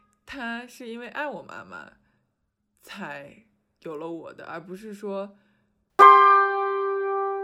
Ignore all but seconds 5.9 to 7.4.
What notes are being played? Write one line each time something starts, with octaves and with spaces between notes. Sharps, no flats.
G4 G5 C6